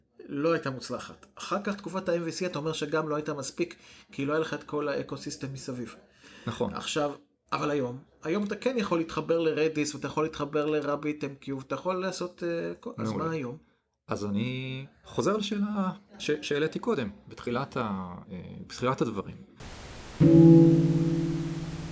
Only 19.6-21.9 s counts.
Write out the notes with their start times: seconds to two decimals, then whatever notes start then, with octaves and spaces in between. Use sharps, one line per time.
20.20 D3 E3 C#4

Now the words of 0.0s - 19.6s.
לא הייתה מוצלחת. אחר כך תקופת ה-MVC אתה אומר שגם לא הייתה מספיק, כי לא היה לך את כל האקוסיסטם מסביב. נכון. עכשיו, אבל היום, היום אתה כן יכול להתחבר לרדיס, ואתה יכול להתחבר לרביט MQ, ואתה יכול לעשות, אה, כל- אז. מה היום? אז אני חוזר לשאלה שהעליתי קודם, בתחילת, ה- אה, בתחילת הדברים.